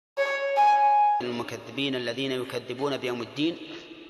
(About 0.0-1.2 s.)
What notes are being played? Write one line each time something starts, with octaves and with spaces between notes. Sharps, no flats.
C#5
G#5